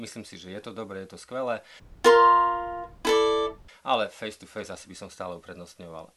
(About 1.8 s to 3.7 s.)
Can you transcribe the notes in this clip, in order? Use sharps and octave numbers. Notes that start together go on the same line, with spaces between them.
F4 A#4 C6
E4 A4 D5